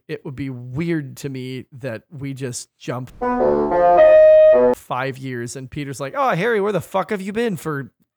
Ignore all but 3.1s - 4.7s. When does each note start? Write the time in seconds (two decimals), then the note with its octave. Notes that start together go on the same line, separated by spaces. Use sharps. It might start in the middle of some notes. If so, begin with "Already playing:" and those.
3.21 B3
3.40 D2
3.71 F3
3.98 D#5
4.53 B2